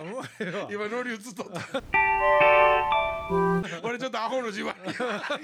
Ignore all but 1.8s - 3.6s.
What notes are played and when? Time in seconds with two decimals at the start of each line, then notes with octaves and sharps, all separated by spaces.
1.94 G4 A5
2.20 D5 C6
2.41 F#4 G4 A4
2.92 E5 D6
3.30 F3 G4 B5